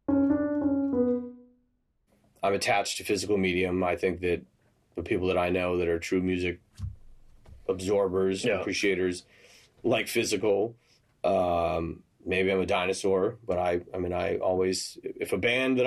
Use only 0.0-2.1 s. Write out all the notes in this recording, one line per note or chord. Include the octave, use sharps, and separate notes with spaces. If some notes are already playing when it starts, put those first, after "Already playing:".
C#4
D4
C#4
B3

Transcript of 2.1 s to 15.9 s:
I'm attached to physical medium. I think that the people that I know that are true music absorbers, Yeah. appreciators, like physical. Um, maybe I'm a dinosaur, but I, I mean, I always, if a band that